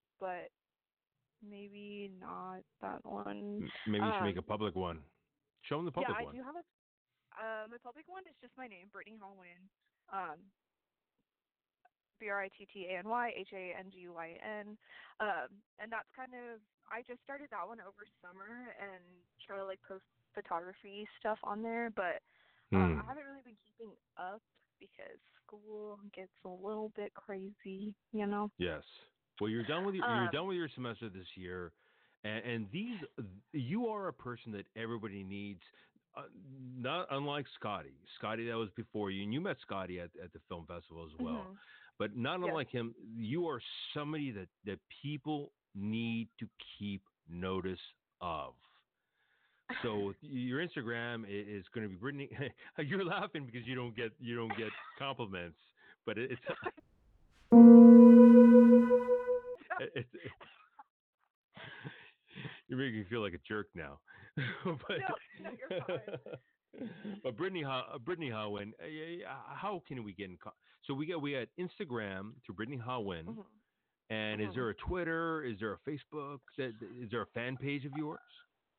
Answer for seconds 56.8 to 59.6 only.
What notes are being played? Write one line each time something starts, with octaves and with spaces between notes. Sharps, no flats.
A#3 B4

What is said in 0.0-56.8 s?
but maybe not that one. Maybe you should make a Um, public one. Show them the public yeah, I one. do have a. Uh, my public one is just my name, Brittany Ha-Nguyen. Um, B R I T T A N Y H A N G Y N. Um, and that's kind of I just started that one over summer and try to like post photography stuff on there, but um, Hmm. I haven't really been keeping up because school gets a little bit crazy, you know. Yes. Well, you're done with your you're Um, done with your semester this year, and, and these you are a person that everybody needs. Uh, not unlike Scottie. Scottie that was before you, and you met Scottie at, at the film festival as well. Mhm. But not Yeah. unlike him, you are somebody that that people need to keep notice of. So your Instagram is going to be Brittany. You're laughing because you don't get you don't get compliments, but it, it's